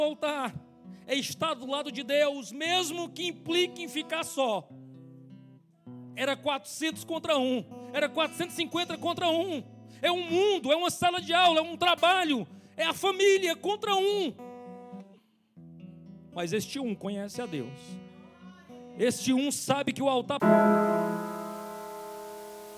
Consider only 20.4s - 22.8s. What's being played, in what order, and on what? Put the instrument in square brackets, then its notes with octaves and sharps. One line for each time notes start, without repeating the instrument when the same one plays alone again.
[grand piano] F3 G#3 E4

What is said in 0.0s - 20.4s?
altar é estar do lado de Deus, mesmo que implique em ficar só. Era 400 contra um, era 450 contra um. É um mundo, é uma sala de aula, é um trabalho, é a família contra um. Mas este um conhece a Deus. Este um sabe que o altar